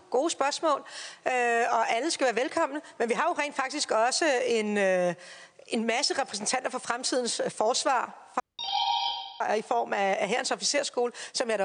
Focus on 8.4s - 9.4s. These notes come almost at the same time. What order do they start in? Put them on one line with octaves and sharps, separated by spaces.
A#5 G5 G#5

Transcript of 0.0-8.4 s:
gode spørgsmål, øh, og alle skal være velkomne. Men vi har jo rent faktisk også en, øh, en masse repræsentanter for fremtidens forsvar